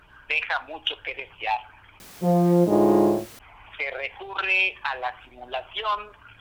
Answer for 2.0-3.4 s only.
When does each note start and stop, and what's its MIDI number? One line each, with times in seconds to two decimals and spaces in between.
2.22 2.64 53
2.67 3.18 38
2.67 3.18 45
2.67 3.18 56
2.67 3.18 63
2.67 3.18 65